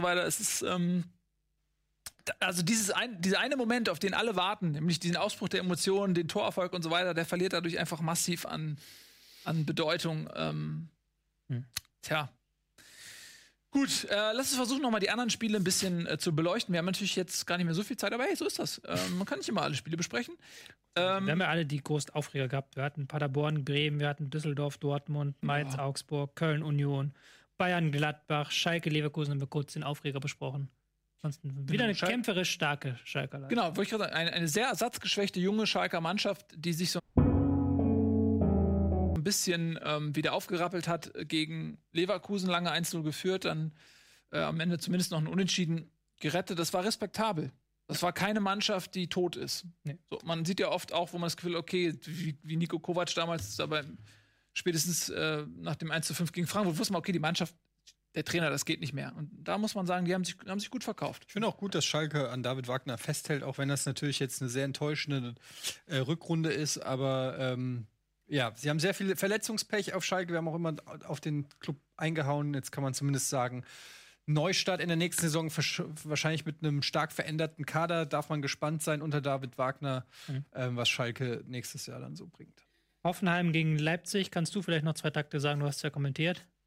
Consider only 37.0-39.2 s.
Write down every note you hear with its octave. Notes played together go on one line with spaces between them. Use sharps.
F#2 C#3 B3
A3
E2 C#3 G3
F#3